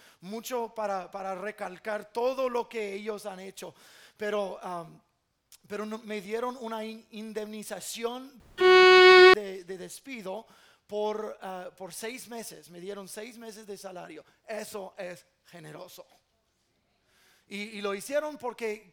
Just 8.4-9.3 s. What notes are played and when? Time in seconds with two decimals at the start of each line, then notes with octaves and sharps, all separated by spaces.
8.61 F#4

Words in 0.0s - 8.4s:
mucho para, para recalcar todo lo que ellos han hecho. Pero, um, pero me dieron una indemnización